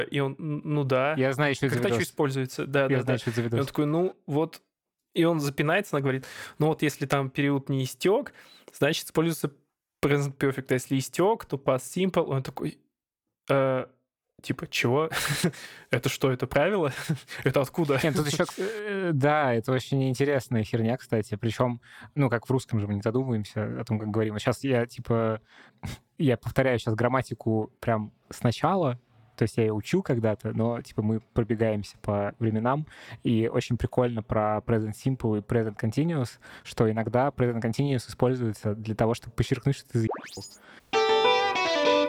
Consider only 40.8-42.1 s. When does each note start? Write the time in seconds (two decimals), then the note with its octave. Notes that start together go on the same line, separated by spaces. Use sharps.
40.94 G4 A4
41.09 A4
41.24 B4
41.56 F#4
41.65 E4
41.75 D4
41.86 D4 B4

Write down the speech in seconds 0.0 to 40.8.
И он, ну да. Я знаю, что это Когда что используется. Да, Я да, знаю, да. что это. И он такой, ну вот. И он запинается, она говорит, ну вот если там период не истек, значит используется present perfect. А если истек, то past simple. Он такой, э, типа, чего? это что, это правило? это откуда? Нет, тут еще, э, да, это очень интересная херня, кстати. Причем, ну, как в русском же мы не задумываемся о том, как говорим. Сейчас я, типа, я повторяю сейчас грамматику прям сначала, то есть я ее учил когда-то, но типа мы пробегаемся по временам, и очень прикольно про present simple и present continuous, что иногда present continuous используется для того, чтобы подчеркнуть, что ты заебал.